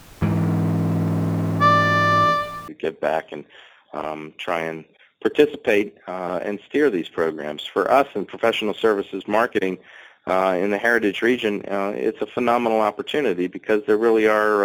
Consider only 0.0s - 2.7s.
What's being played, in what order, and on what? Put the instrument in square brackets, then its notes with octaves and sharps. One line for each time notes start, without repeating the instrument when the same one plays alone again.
[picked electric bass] G#2 E3
[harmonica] D5